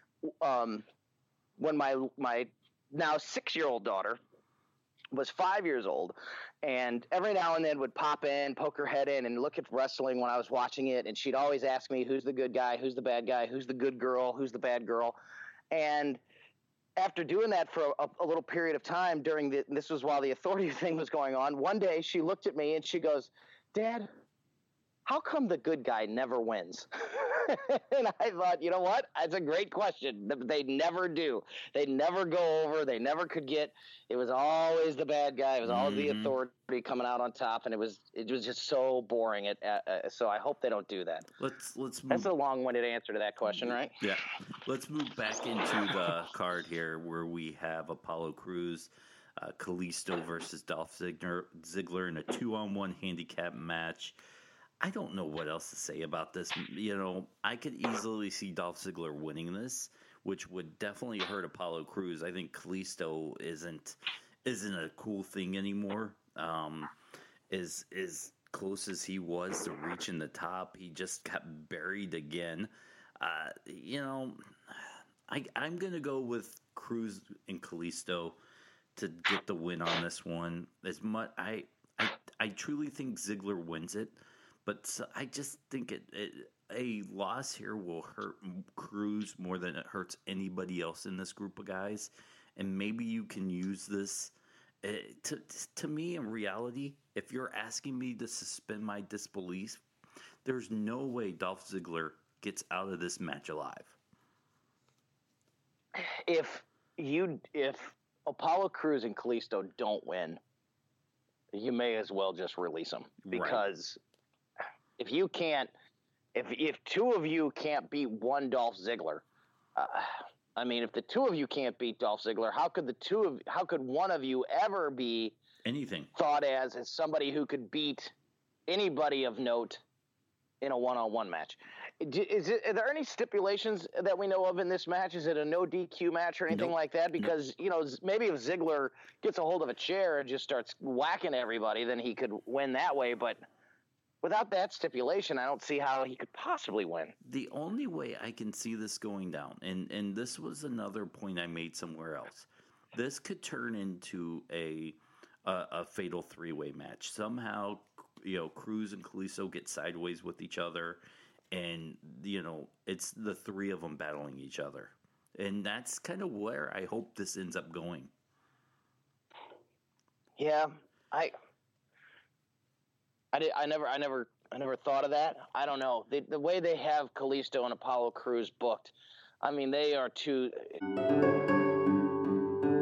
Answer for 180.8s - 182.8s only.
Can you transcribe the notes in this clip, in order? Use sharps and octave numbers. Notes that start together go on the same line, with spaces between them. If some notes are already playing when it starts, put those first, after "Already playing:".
Already playing: G2 F#5
E5
D3
C#5
G2 C#5
G2
G2
D3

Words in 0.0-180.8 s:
um, when my my now six year old daughter was five years old, and every now and then would pop in, poke her head in, and look at wrestling when I was watching it, and she'd always ask me, "Who's the good guy? Who's the bad guy? Who's the good girl? Who's the bad girl?" And after doing that for a, a little period of time during the this was while the authority thing was going on one day she looked at me and she goes dad how come the good guy never wins and i thought you know what that's a great question they never do they never go over they never could get it was always the bad guy it was always the Mhm. authority coming out on top and it was it was just so boring it uh, uh, so i hope they don't do that Let's let's move. that's a long-winded answer to that question right Yeah. Let's move back into the card here where we have Apollo Crews, uh, Kalisto versus Dolph Ziggler, Ziggler in a two on one handicap match. I don't know what else to say about this. You know, I could easily see Dolph Ziggler winning this, which would definitely hurt Apollo Crews. I think Kalisto isn't isn't a cool thing anymore. Um, as as close as he was to reaching the top, he just got buried again. Uh, you know, I I'm gonna go with Crews and Kalisto to get the win on this one. As much I I I truly think Ziggler wins it, but I just think it, it a loss here will hurt Crews more than it hurts anybody else in this group of guys, and maybe you can use this. Uh, to to me, in reality, if you're asking me to suspend my disbelief, there's no way Dolph Ziggler gets out of this match alive. if you if Apollo Crews and Kalisto don't win, you may as well just release them because if you can't, if if two of you can't beat one Dolph Ziggler, uh, I mean, if the two of you can't beat Dolph Ziggler, how could the two of how could one of you ever be Anything. thought as as somebody who could beat anybody of note in a one-on-one match. Is it, are there any stipulations that we know of in this match? Is it a no DQ match or anything Nope. like that? Because you know, maybe if Ziggler gets a hold of a chair and just starts whacking everybody, then he could win that way. But without that stipulation, I don't see how he could possibly win. The only way I can see this going down, and and this was another point I made somewhere else. This could turn into a a, a fatal three way match. Somehow, you know, Crews and Kalisto get sideways with each other, and you know, it's the three of them battling each other, and that's kind of where I hope this ends up going. Yeah, I, I, did, I never, I never, I never thought of that. I don't know the the way they have Kalisto and Apollo Crews booked. I mean, they are two.